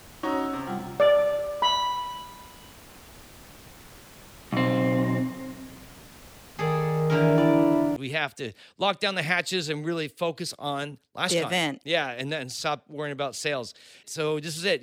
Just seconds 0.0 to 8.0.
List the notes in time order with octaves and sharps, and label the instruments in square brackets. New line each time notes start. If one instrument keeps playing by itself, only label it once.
[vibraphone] C#4 E6 [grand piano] D#4 F#4 C#5
[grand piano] C3
[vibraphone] G3 F4 F#5
[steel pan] D5
B5
[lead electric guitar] B1 C4
[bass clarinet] D#3 [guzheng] G#4 A4 D5
[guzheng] D3 E3 A#4
[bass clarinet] E4 [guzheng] D5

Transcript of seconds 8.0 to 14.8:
we have to lock down the hatches and really focus on LashCon. event. Yeah, and then stop worrying about sales. So this is it.